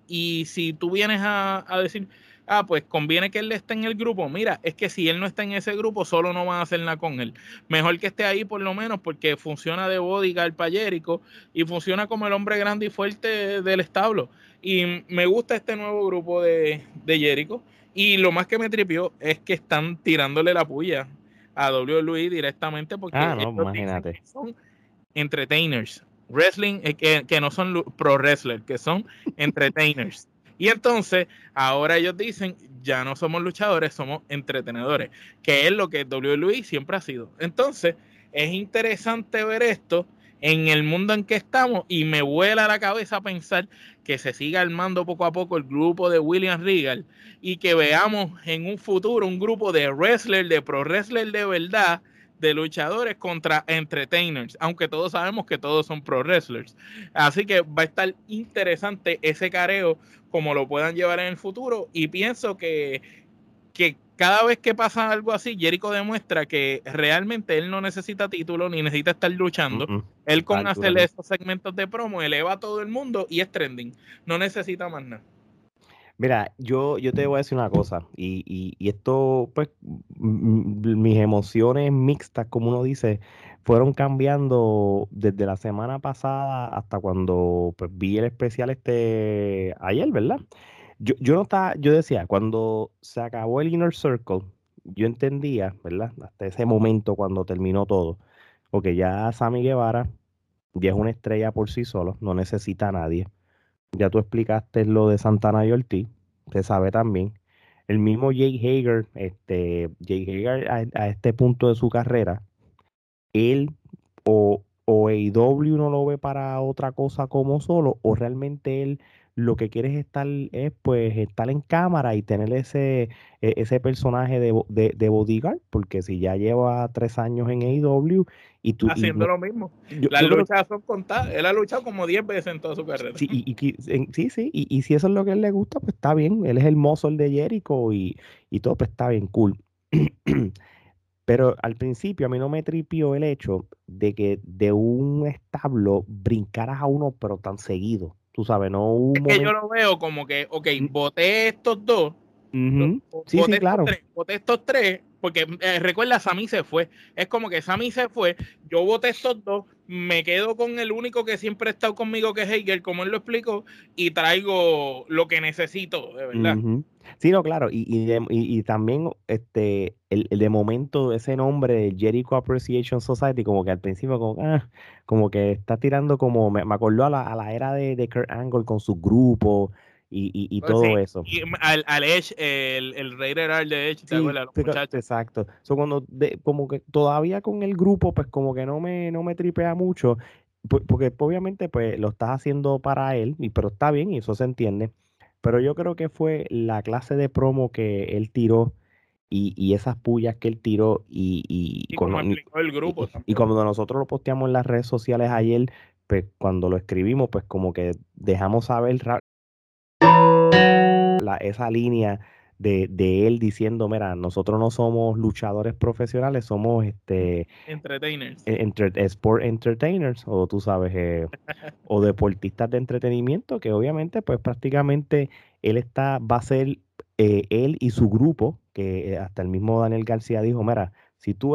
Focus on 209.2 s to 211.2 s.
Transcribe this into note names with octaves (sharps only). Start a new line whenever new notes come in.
E3 E4 C#5 B5
F#3